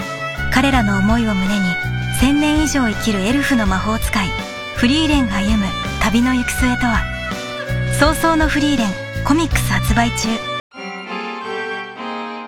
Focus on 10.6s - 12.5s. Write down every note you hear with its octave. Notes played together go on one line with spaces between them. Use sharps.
F#3 G3 C4 F6
G3 A#3 C4 F4 G#4 A4
B2 G3 G4 A4 C#6 G6
A#3 C4 D#4 G#4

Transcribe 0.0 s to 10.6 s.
彼らの思いを胸に千年以上生きるエルフの魔法使いフリーレンが歩む旅の行く末とは。早々のフリーレンコミックス発売中。